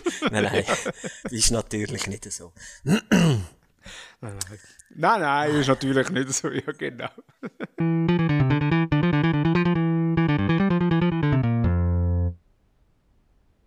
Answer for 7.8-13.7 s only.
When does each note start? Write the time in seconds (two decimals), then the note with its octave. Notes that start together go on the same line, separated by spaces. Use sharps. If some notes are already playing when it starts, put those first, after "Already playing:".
Already playing: E3
8.09 F3
8.19 E3
8.29 D3
8.40 C3
8.50 D3
8.61 D3
8.71 E3
8.92 D3
9.03 F3
9.13 D3
9.23 E3
9.33 D3
9.45 E3
9.55 F3
9.65 F3
9.75 E3
10.17 E3
10.28 D3
10.38 G2
10.49 E3
10.60 G3
10.70 F3
10.81 F3
10.91 E3
11.01 F3
11.12 E3
11.23 D3
11.32 C3
11.43 A#2
11.64 F2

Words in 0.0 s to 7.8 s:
nein, nein. Das ist natürlich nicht so. Nein, nein. Ist natürlich nicht so, ja, genau